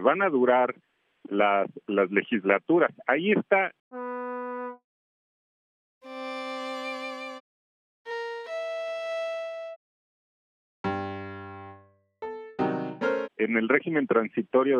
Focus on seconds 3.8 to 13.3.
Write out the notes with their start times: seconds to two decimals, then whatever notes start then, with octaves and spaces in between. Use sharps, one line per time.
3.94 B3
6.07 C4 D5
8.07 A#4
8.49 E5
10.84 G2
12.22 A4
12.59 C3 D#3 F#3 G3
13.01 A3 C#4 A#4 C5 F6